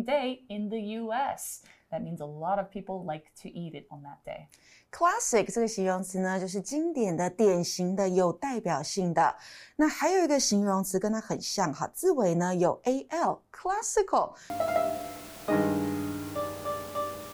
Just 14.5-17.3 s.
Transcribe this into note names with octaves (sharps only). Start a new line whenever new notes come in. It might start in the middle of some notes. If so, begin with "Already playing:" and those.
Already playing: G2 F5
E5
F5
E5
G2 D#3 G#3 D#5
D5
D5
D5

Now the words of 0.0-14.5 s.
Day in the US. That means a lot of people like to eat it on that day. Classic 这个形容词呢，就是经典的、典型的、有代表性的。那还有一个形容词跟它很像哈，字尾呢有 al，classical